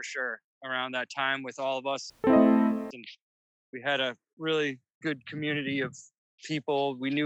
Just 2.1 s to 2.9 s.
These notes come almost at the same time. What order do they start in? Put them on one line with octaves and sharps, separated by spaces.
A4 C4 E4 D#5 A3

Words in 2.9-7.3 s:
and we had a really good community of people. We knew